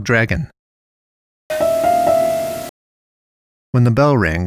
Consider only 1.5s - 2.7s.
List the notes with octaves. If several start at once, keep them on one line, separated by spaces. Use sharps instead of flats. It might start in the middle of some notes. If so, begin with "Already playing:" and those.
Already playing: D#5
E5
F5
E5